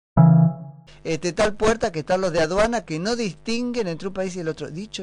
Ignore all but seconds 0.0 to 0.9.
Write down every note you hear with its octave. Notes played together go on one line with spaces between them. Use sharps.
C#3 E3